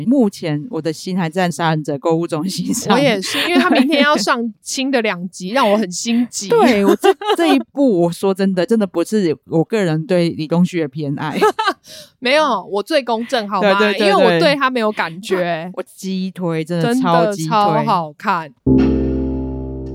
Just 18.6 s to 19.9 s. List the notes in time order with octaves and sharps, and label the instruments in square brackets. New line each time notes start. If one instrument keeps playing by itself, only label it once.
[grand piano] C2 C3 A3 C4